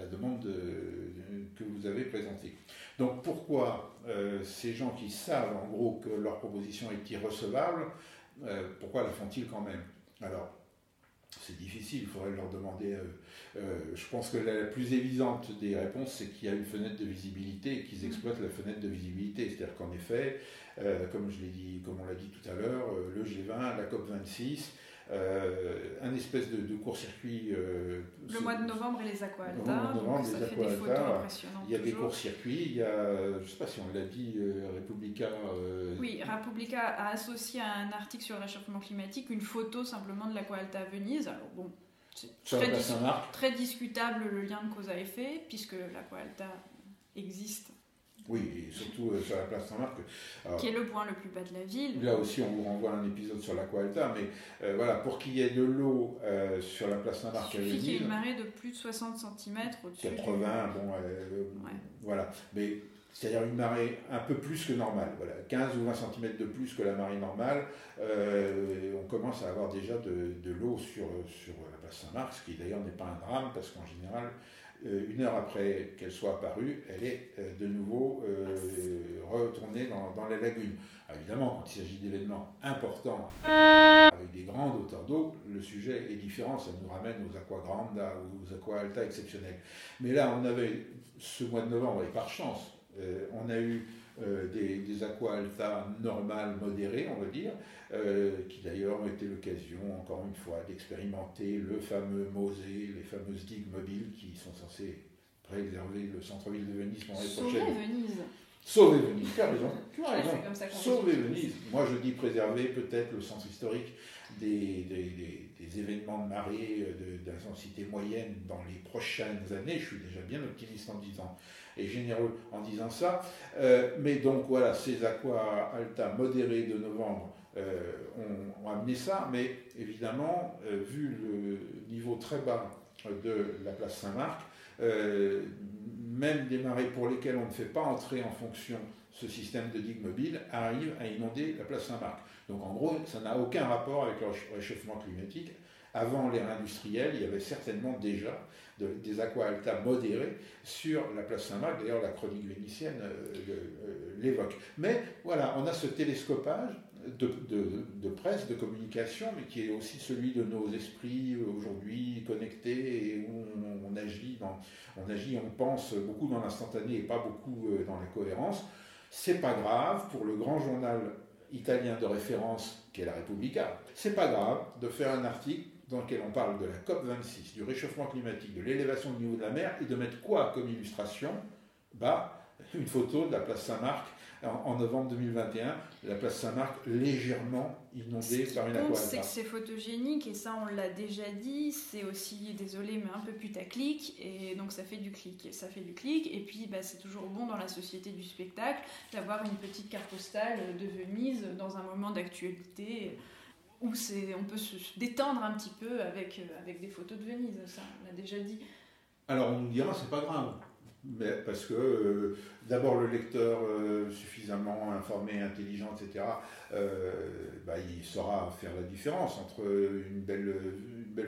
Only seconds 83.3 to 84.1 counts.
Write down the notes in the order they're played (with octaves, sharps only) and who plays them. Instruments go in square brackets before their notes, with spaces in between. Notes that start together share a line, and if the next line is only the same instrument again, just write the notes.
[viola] D#4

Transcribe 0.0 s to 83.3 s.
la demande que vous avez présentée. Donc pourquoi euh, ces gens qui savent en gros que leur proposition est irrecevable, euh, pourquoi la font-ils quand même? Alors, c'est difficile, il faudrait leur demander. je pense que la plus évidente des réponses, c'est qu'il y a une fenêtre de visibilité et qu'ils exploitent la fenêtre de visibilité. C'est-à-dire qu'en effet, euh, comme je l'ai dit, comme on l'a dit tout à l'heure, euh, le G20, la COP 26, euh, un espèce de, court-circuit. le mois de novembre et les impressionnantes. Il y a des courts-circuits, il y a, je ne sais pas si on l'a dit, Republica. Oui, Republica a associé à un article sur le réchauffement climatique une photo simplement de l'Aqualta à Venise. Alors bon, c'est très, très, discutable le lien de cause à effet, puisque l'Aqualta existe oui, et surtout euh, sur la place Saint-Marc. Qui est le point le plus bas de la ville. Là aussi, on vous renvoie un épisode sur l'Aqualta, mais euh, voilà, pour qu'il y ait de l'eau euh, sur la place Saint-Marc à Il suffit qu'il y ait une marée de plus de 60 cm au-dessus. 80, bon, voilà. Mais c'est-à-dire une marée un peu plus que normale, voilà, 15 ou 20 cm de plus que la marée normale, on commence à avoir déjà de, de l'eau sur, sur la place Saint-Marc, ce qui d'ailleurs n'est pas un drame, parce qu'en général, une heure après qu'elle soit apparue, elle est euh, de nouveau euh, retournée dans, dans, la lagune. évidemment, quand il s'agit d'événements importants